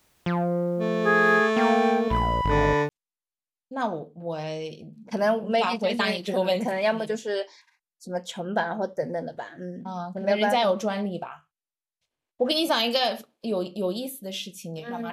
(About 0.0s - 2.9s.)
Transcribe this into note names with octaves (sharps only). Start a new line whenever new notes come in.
F3
A3
G#4
A#3 G5
A#1 B5
G#1 D3